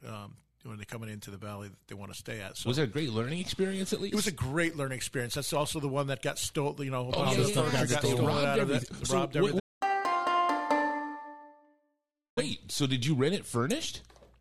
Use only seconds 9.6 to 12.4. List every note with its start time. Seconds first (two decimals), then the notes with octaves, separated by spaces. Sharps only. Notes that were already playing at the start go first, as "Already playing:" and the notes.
9.82 G4
10.05 F4
10.27 F4
10.49 D4
10.71 D4